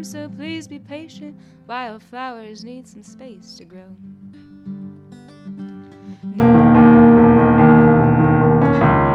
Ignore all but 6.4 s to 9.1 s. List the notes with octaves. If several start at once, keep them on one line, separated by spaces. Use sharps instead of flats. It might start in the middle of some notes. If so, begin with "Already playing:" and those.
Already playing: E1 A#3
D#3
D#2
A#3
E1
D#3
D#2
A#3
E1
D#3
D#2
C#4
C#2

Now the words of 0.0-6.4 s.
so please be patient. Wildflowers need some space to grow. And